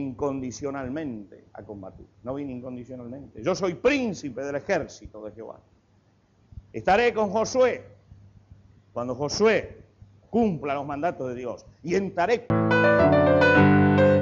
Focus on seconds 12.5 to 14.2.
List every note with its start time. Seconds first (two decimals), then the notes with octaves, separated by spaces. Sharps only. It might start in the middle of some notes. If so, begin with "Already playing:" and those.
Already playing: A2 E3
12.71 B4
12.84 D5
12.98 F#2 E5
13.02 D3
13.12 D5
13.26 C5
13.41 B4
13.55 G2 D3
13.98 C5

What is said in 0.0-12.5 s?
incondicionalmente a combatir, no vine incondicionalmente. Yo soy príncipe del ejército de Jehová. Estaré con Josué. Cuando Josué cumpla los mandatos de Dios. Y entraré